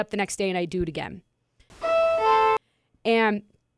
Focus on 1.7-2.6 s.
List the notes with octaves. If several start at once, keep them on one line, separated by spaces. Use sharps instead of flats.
E5
A4 C5